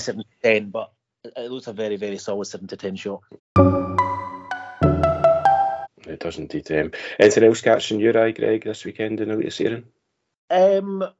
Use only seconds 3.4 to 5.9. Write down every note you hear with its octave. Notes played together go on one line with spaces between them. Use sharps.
G2 F#3 C#4 D6
B5
F#5
E2 D3 F#3 E5
E5
E5
G5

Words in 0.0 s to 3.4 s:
7 to 10, but it looks a very, very solid 7 to 10 shot.